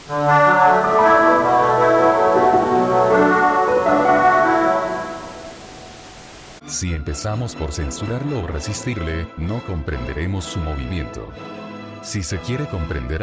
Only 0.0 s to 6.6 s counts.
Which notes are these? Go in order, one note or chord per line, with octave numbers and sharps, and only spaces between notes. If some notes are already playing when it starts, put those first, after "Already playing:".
D3
D4
F#3
A3
A3 D6
E4 B5
D5
B2
B4
B2
A3
E4
F#3 B4
A3 A4
B2 F#4
B2 F#4
F#3
A3
D4 A4
F#4
F#3
F#3 B4
D4 E5
F#4 F#5
A3
E4
F#3